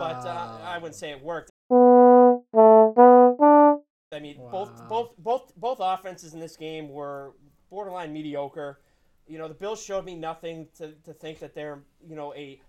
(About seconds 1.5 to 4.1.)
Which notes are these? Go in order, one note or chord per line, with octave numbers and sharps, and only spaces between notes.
B3
A3
B3
D4